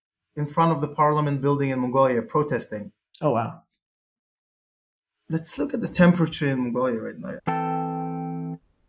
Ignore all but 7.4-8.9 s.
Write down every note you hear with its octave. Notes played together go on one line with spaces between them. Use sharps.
E3 C4 A4 G5 A5